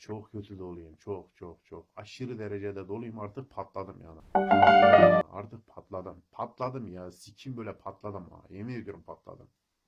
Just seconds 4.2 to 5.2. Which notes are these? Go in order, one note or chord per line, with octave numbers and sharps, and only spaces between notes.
G3 F#5
G2 F5
F#5
G2 F5
G2 D5
D#5
F3 D5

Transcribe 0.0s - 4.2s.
Çok kötü doluyum. Çok çok çok. Aşırı derecede doluyum. Artık patladım yani.